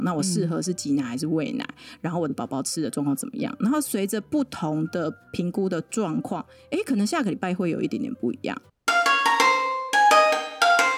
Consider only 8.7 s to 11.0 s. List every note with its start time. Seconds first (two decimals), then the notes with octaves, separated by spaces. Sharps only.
8.88 F5
9.06 C#5
9.26 A#5
9.40 C5
9.93 G#5
10.11 D#5
10.32 G5
10.62 F5
10.79 C5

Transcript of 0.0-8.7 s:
那我适合是挤奶还是喂奶？然后我的宝宝吃的状况怎么样？然后随着不同的评估的状况，哎，可能下个礼拜会有一点点不一样。